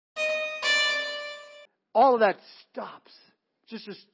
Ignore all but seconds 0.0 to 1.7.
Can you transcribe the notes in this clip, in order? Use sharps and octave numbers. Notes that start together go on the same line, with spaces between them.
D#5
D5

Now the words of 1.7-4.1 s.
all of that stops. Just, just,